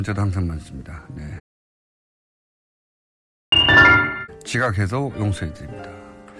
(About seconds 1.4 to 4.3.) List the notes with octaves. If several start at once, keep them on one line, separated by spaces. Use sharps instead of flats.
F7
F#7
A6
F6
C7